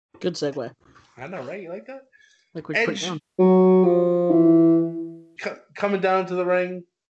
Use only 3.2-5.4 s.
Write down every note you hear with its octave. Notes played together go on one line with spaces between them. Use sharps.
F#3
F3
E3